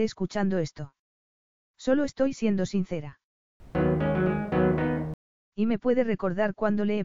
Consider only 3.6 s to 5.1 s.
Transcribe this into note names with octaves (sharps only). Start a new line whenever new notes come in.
D#2 D#3 F#3 B3
G#3 C#4
F#3
G#3
D#2 D#3 F#3 B3
B3 D#4